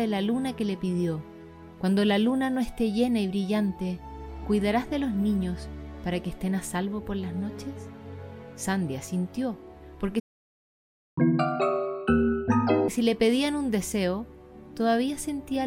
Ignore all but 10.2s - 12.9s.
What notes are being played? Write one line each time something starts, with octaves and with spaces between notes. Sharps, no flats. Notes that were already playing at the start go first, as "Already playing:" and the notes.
D3 E3 B3 E4
D#5 F5 F#5 D6 F6
G4 D5 E5 C#6 D#6 E6
D#2 A#3 G4 E6 F#6
G#2 A#3 B3 A5 A#5 D#6
D#4 G4 B4 D#5 F5 G5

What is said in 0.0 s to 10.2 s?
de la luna que le pidió, cuando la luna no esté llena y brillante, ¿cuidarás de los niños para que estén a salvo por las noches? Sandy asintió, porque